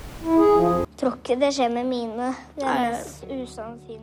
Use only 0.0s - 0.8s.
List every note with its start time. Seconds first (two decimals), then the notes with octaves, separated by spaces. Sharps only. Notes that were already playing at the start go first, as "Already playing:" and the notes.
0.23 E4
0.37 G#4
0.56 F3
0.69 F2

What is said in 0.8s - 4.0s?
Tror ikke det skjer med mine. Det er mest usannsynlig.